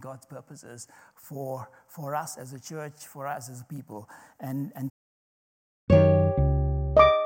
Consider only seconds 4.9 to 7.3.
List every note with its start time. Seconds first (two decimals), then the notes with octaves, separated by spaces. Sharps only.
5.90 F#2 D#3 G4 C#5
6.37 C#2
6.97 D#5 D6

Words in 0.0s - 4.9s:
God's purposes for, for us as a church, for us as a people, and, and